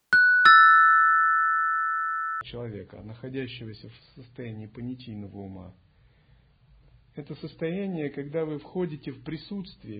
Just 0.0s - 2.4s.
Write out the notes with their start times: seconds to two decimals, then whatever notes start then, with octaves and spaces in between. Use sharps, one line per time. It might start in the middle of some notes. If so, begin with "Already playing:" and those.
0.13 F#6
0.45 E6 A6